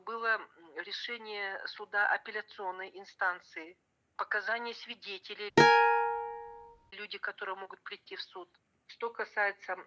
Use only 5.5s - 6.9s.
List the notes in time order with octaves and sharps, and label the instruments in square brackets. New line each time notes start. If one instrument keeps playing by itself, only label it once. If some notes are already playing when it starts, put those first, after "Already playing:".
[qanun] A#4 G#5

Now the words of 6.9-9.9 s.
люди, которые могут прийти в суд. Что касается